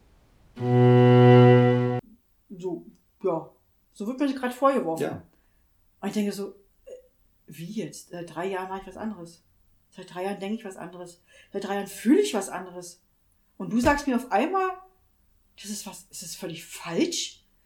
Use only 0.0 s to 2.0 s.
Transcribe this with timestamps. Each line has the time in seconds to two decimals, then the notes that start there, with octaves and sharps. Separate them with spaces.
0.61 B2